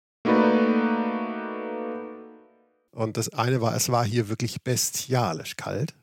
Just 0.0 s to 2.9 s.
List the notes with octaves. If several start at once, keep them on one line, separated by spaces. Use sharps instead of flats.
A3 A#3 D#4 F#4 B4 D5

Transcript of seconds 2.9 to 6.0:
Und das eine war, es war hier wirklich bestialisch kalt.